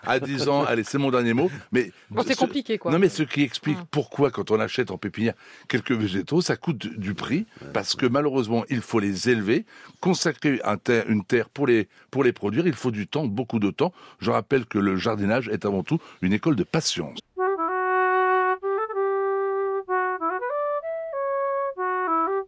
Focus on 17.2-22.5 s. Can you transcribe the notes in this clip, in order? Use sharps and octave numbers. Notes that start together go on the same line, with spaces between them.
F#4
G4
E4
F#4
G4
A4
A4
G4
F#4
E4
F#4
B4
D5
E5
C#5
F#4
E4
G4